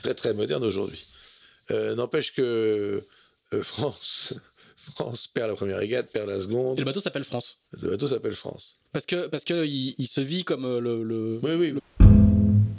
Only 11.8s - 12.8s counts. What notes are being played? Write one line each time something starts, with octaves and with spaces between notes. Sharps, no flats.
E2 G#2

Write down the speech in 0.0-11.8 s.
Très très moderne aujourd'hui. Euh, N'empêche que France, France perd la première régate, perd la Et seconde. le bateau s'appelle France. Le bateau s'appelle France. Parce que, parce que il, il se vit comme euh, le, le, Oui, oui, le